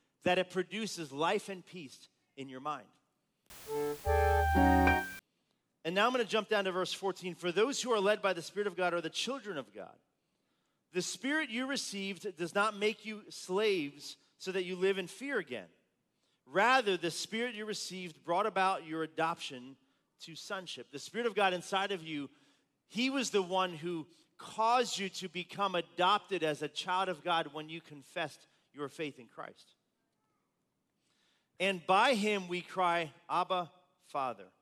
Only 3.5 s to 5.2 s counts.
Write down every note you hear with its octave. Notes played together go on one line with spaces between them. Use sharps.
D3 A4
D#2 G#4 A4 D5 G5
F#3 C#4 D#4 F#4 A#5
G6 D7